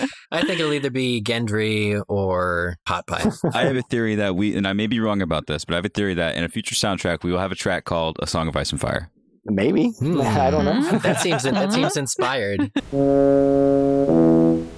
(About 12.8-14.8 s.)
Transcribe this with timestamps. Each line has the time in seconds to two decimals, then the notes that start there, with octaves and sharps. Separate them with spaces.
12.93 C#3
14.08 E2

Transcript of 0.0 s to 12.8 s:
I think it'll either be Gendry or Hot Pie. I have a theory that we, and I may be wrong about this, but I have a theory that in a future soundtrack, we will have a track called A Song of Ice and Fire. Maybe Hmm. I don't know. That seems that seems inspired.